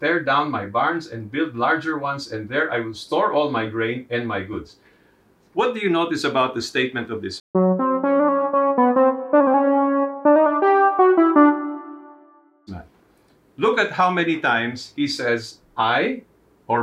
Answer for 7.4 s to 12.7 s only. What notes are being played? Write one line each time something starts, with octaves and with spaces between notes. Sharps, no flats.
F#3
C4
C#4
D4
C#4
C#4
B3
C4
D4
C#4
C4
C#4
D4
D#4
D4
G4
F#4
E4
D4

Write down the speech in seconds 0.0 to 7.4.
tear down my barns and build larger ones, and there I will store all my grain and my goods. What do you notice about the statement of this